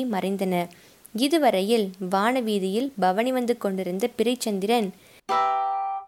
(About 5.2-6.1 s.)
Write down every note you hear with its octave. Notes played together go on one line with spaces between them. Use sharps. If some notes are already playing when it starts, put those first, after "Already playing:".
G4 B4 E5 A#5